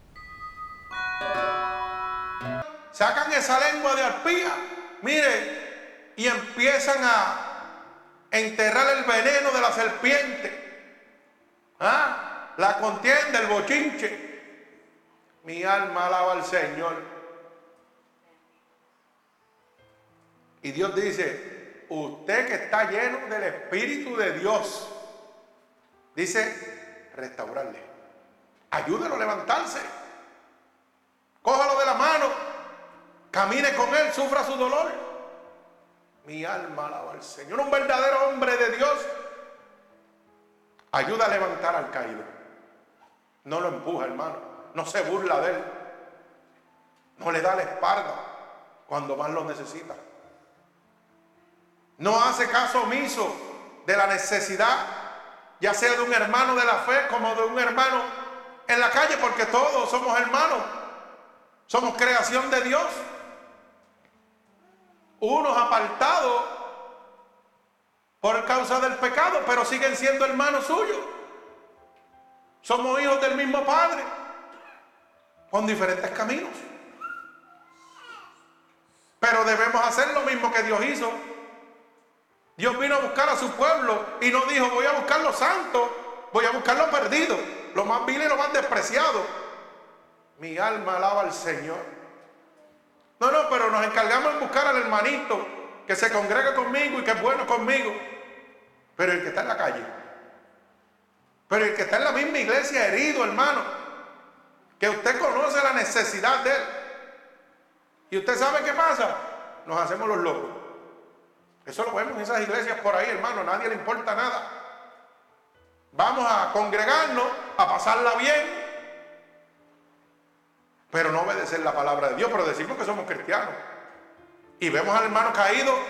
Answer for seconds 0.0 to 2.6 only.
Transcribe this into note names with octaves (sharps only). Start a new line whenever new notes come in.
D#6 B6
F#5 B5 C#6 F#6 A#6
D5 F#5 G#6
F#4 D5 E6
B2 E5